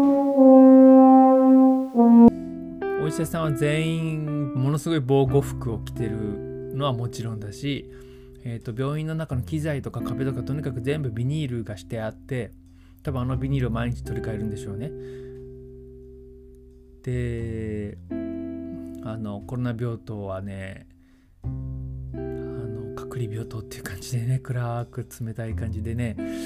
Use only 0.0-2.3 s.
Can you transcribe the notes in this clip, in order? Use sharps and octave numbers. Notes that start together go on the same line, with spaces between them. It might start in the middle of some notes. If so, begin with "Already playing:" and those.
Already playing: C#4
C4
A#3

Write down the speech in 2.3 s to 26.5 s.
お医者さんは全員ものすごい防護服を着てるのはもちろんだし、えー、と病院の中の機材とか壁とかとにかく全部ビニールがしてあって多分あのビニールを毎日取り替えるんでしょうね。であのコロナ病棟はねあの隔離病棟っていう感じでね 暗く冷たい感じでね。